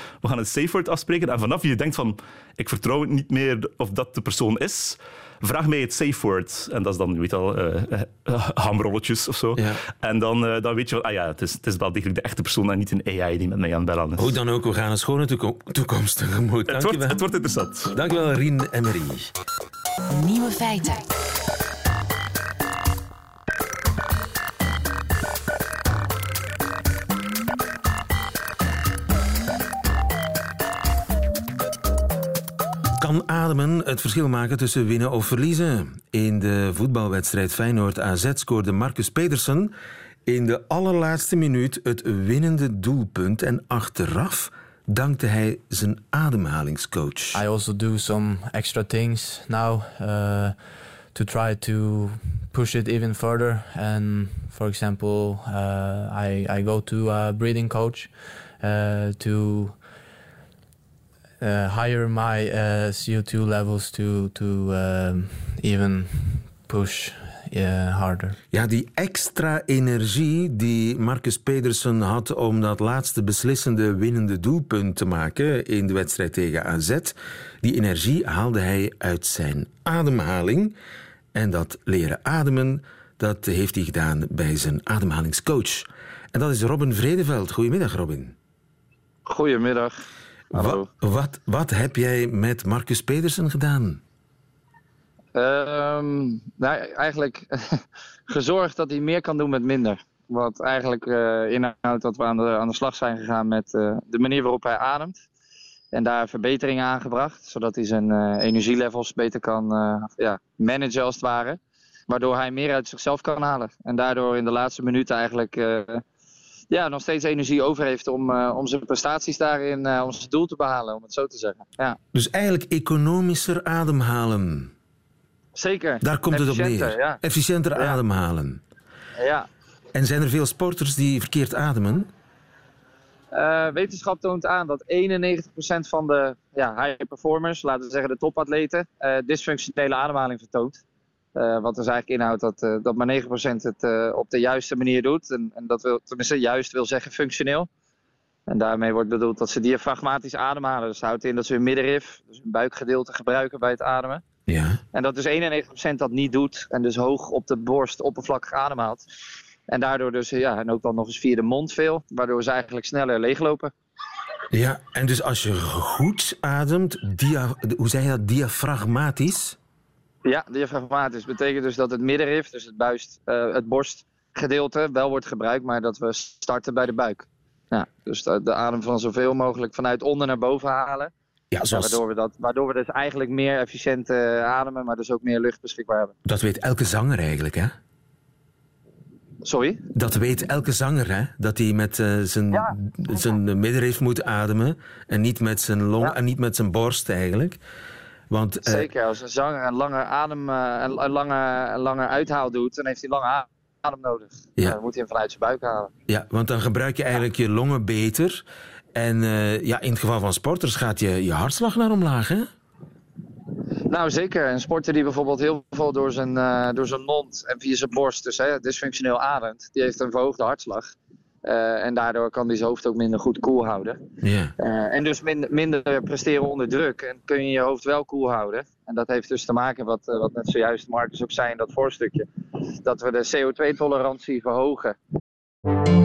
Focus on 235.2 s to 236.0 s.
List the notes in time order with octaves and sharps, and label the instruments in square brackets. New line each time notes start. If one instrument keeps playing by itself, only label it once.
[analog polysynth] G2 D3
[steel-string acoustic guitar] F3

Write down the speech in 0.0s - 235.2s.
We gaan een safe word afspreken. En vanaf je denkt van, ik vertrouw het niet meer of dat de persoon is, vraag mij het safe word. En dat is dan, je weet al, eh, eh, hamrolletjes of zo. Ja. En dan, eh, dan weet je van, ah ja, het is, het is wel degelijk de echte persoon en niet een AI die met mij aan het bellen is. Hoe dan ook, we gaan een schone toeko- toekomst tegemoet. het, wordt, het wordt interessant. Dankjewel, Rien Emery. Nieuwe feiten. Ademen het verschil maken tussen winnen of verliezen? In de voetbalwedstrijd Feyenoord-AZ scoorde Marcus Pedersen in de allerlaatste minuut het winnende doelpunt en achteraf dankte hij zijn ademhalingscoach. I also do some extra things now uh, to try to push it even further. And for example, uh, I I go to a breathing coach uh, to higher my uh, CO2 levels to to um, even push uh, harder. Ja, die extra energie die Marcus Pedersen had om dat laatste beslissende winnende doelpunt te maken in de wedstrijd tegen AZ, die energie haalde hij uit zijn ademhaling. En dat leren ademen, dat heeft hij gedaan bij zijn ademhalingscoach. En dat is Robin Vredeveld. Goedemiddag, Robin. Goedemiddag. Hallo. Wat, wat, wat heb jij met Marcus Pedersen gedaan? Ehm, nou, eigenlijk gezorgd dat hij meer kan doen met minder. Wat eigenlijk eh, inhoudt dat we aan de, aan de slag zijn gegaan met eh, de manier waarop hij ademt. En daar verbeteringen aangebracht, zodat hij zijn eh, energielevels beter kan ja, managen als het ware. Waardoor hij meer uit zichzelf kan halen. En daardoor in de laatste minuten eigenlijk ja, nog steeds energie over heeft om, eh, om zijn prestaties daarin, eh, om zijn doel te behalen, om het zo te zeggen. Ja, Dus eigenlijk economischer ademhalen. zeker. Daar komt het op neer. Ja. Efficiënter Ja. ademhalen. ja. En zijn er veel sporters die verkeerd ademen? Eh, wetenschap toont aan dat 91% van de ja, high performers, laten we zeggen de topatleten, dysfunctionele ademhaling vertoont. Eh, wat dus eigenlijk inhoudt dat, eh, dat maar 9% het eh, op de juiste manier doet. En, en dat wil, tenminste juist wil zeggen functioneel. En daarmee wordt bedoeld dat ze diafragmatisch ademhalen. Dus houdt in dat ze hun middenrif, dus hun buikgedeelte gebruiken bij het ademen. Ja. En dat dus 91% dat niet doet en dus hoog op de borst oppervlakkig ademhaalt. En daardoor dus, ja, en ook dan nog eens via de mond veel, waardoor ze eigenlijk sneller leeglopen. Ja, en dus als je goed ademt, dia, hoe zeg je dat, diafragmatisch? Ja, diafragmatisch betekent dus dat het middenrif, dus het, buist, eh, het borstgedeelte, wel wordt gebruikt, maar dat we starten bij de buik. Ja, dus de, de adem van zoveel mogelijk vanuit onder naar boven halen. Ja, zoals, waardoor, we dat, waardoor we dus eigenlijk meer efficiënt eh, ademen, maar dus ook meer lucht beschikbaar hebben. dat weet elke zanger eigenlijk, hè? Sorry? Dat weet elke zanger, hè? Dat hij met eh, zijn, zijn middenrif moet ademen en niet met zijn long en niet met zijn borst eigenlijk. Want eh, Zeker, als een zanger een langer adem, eh, een, een lange, een langer uithaal doet, dan heeft hij lange adem nodig. Ja. Dan moet hij hem vanuit zijn buik halen. ja, want dan gebruik je eigenlijk je longen beter. En eh, ja, in het geval van sporters gaat je, je hartslag naar omlaag, hè? Nou, zeker. Een sporter die bijvoorbeeld heel veel door zijn, door zijn mond en via zijn borst, dus hè, dysfunctioneel ademt, die heeft een verhoogde hartslag. Eh, en daardoor kan hij zijn hoofd ook minder goed koel houden. Ja. Eh, en dus minder, minder presteren onder druk. En kun je je hoofd wel koel houden. En dat heeft dus te maken, wat, eh, wat net zojuist Marcus ook zei in dat voorstukje. Dat we de CO2-tolerantie verhogen.